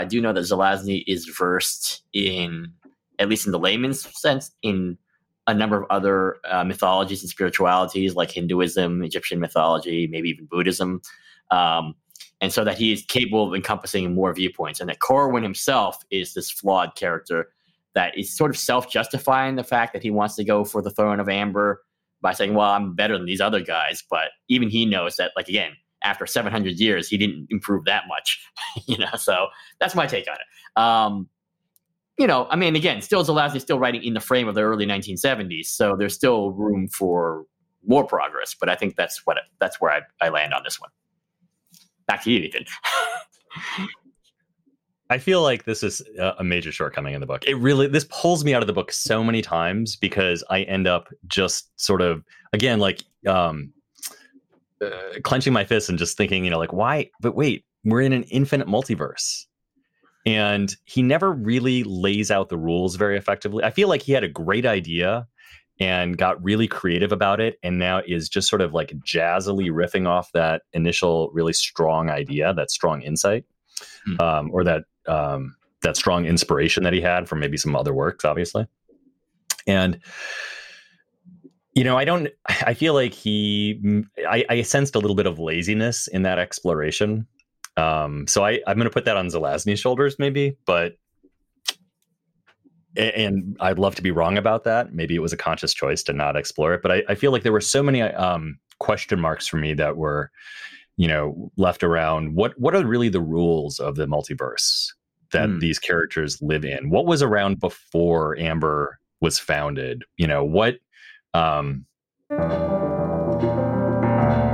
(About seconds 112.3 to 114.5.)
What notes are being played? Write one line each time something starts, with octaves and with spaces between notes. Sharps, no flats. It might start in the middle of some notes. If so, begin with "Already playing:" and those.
Already playing: D4
E2
E2
G3
D3
E2
E2
A#2
A#2
C4
G3
A#2
A#2
D2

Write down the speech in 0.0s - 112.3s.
do know that Zelazny is versed in, at least in the layman's sense, in a number of other uh, mythologies and spiritualities like Hinduism, Egyptian mythology, maybe even Buddhism. Um, and so that he is capable of encompassing more viewpoints. And that Corwin himself is this flawed character that is sort of self justifying the fact that he wants to go for the throne of Amber by saying, "Well, I'm better than these other guys," but even he knows that, like again, after 700 years, he didn't improve that much, you know. So that's my take on it. Um, you know, I mean, again, still Zelazny still writing in the frame of the early 1970s, so there's still room for more progress. But I think that's what that's where I, I land on this one. Back to you, Ethan. I feel like this is a major shortcoming in the book. It really this pulls me out of the book so many times because I end up just sort of again like um uh, clenching my fists and just thinking, you know, like why but wait, we're in an infinite multiverse. And he never really lays out the rules very effectively. I feel like he had a great idea and got really creative about it and now is just sort of like jazzily riffing off that initial really strong idea, that strong insight um, or that um, that strong inspiration that he had from maybe some other works, obviously. And you know, I don't. I feel like he. I, I sensed a little bit of laziness in that exploration. Um, so I, I'm going to put that on Zelazny's shoulders, maybe. But and I'd love to be wrong about that. Maybe it was a conscious choice to not explore it. But I, I feel like there were so many um, question marks for me that were you know left around what what are really the rules of the multiverse that Hmm. these characters live in what was around before amber was founded you know what um